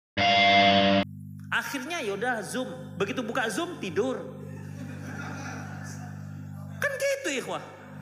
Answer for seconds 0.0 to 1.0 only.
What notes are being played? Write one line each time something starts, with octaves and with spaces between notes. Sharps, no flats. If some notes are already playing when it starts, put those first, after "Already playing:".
G2 F5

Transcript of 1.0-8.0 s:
Akhirnya yaudah Zoom. Begitu buka Zoom tidur. Kan gitu ikhwah.